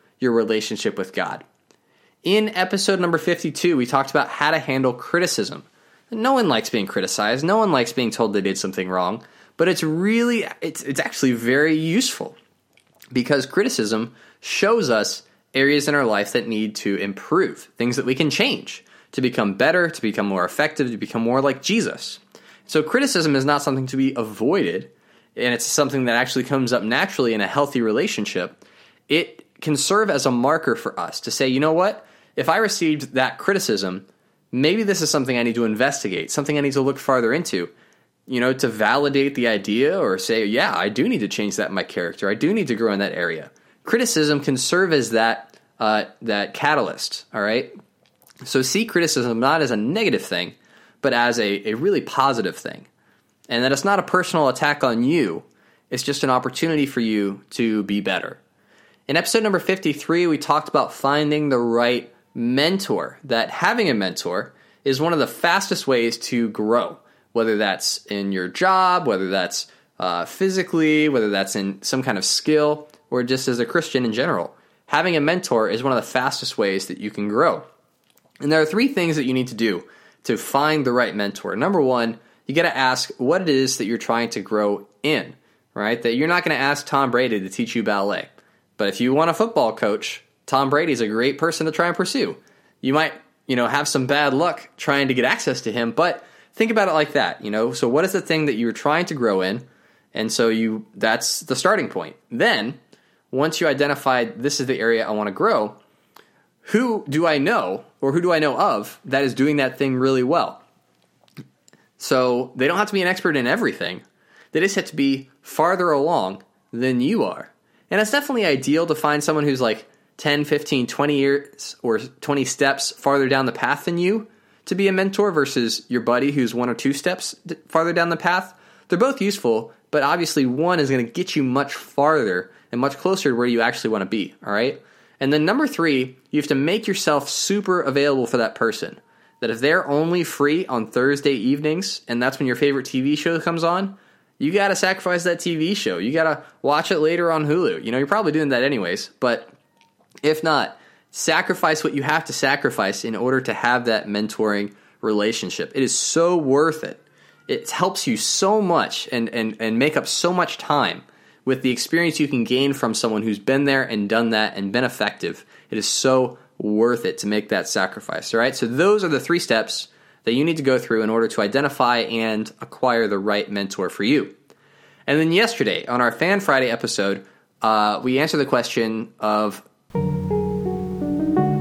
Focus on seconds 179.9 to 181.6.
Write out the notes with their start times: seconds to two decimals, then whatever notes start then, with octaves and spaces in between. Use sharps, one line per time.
179.95 F2 D3 F#3 A#4
180.31 G#4
180.66 F#4
181.02 D4
181.20 D#4
181.37 D3 G#3 F#4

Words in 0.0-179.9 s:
your relationship with God. In episode number 52, we talked about how to handle criticism. No one likes being criticized. No one likes being told they did something wrong. But it's really, it's, it's actually very useful because criticism shows us areas in our life that need to improve, things that we can change to become better, to become more effective, to become more like Jesus. So criticism is not something to be avoided, and it's something that actually comes up naturally in a healthy relationship. It can serve as a marker for us to say, you know what? If I received that criticism, maybe this is something I need to investigate, something I need to look farther into, you know, to validate the idea or say, yeah, I do need to change that in my character. I do need to grow in that area. Criticism can serve as that uh, that catalyst. All right. So see criticism not as a negative thing, but as a, a really positive thing. And that it's not a personal attack on you, it's just an opportunity for you to be better. In episode number 53, we talked about finding the right mentor, that having a mentor is one of the fastest ways to grow, whether that's in your job, whether that's uh, physically, whether that's in some kind of skill, or just as a Christian in general. Having a mentor is one of the fastest ways that you can grow. And there are three things that you need to do to find the right mentor. Number one, you got to ask what it is that you're trying to grow in, right? That you're not going to ask Tom Brady to teach you ballet. But if you want a football coach, Tom Brady's a great person to try and pursue. You might, you know, have some bad luck trying to get access to him, but think about it like that, you know? So what is the thing that you're trying to grow in? And so you that's the starting point. Then, once you identified this is the area I want to grow, who do I know or who do I know of that is doing that thing really well? So they don't have to be an expert in everything. They just have to be farther along than you are. And it's definitely ideal to find someone who's like 10, 15, 20 years or 20 steps farther down the path than you to be a mentor versus your buddy who's one or two steps farther down the path. They're both useful, but obviously one is going to get you much farther and much closer to where you actually want to be, all right? And then number three, you have to make yourself super available for that person. That if they're only free on Thursday evenings and that's when your favorite TV show comes on, you got to sacrifice that TV show. You got to watch it later on Hulu. You know, you're probably doing that anyways, but if not, sacrifice what you have to sacrifice in order to have that mentoring relationship. It is so worth it. It helps you so much and, and, and make up so much time with the experience you can gain from someone who's been there and done that and been effective. It is so worth it to make that sacrifice. All right. So those are the three steps that you need to go through in order to identify and acquire the right mentor for you. And then yesterday on our Fan Friday episode, uh, we answered the question of,